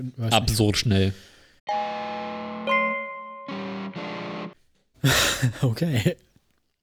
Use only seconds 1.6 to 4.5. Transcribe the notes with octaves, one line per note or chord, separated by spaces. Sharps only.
A3 B4 D#5 G#5
C#5 C6 C7
G3 C#4
F3 G#3 D4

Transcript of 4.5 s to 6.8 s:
nicht. Okay.